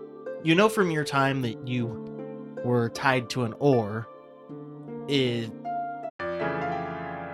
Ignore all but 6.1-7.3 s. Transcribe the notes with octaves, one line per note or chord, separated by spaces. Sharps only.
F2 D5
C#3 E3 A3 E5
F2 F5
G5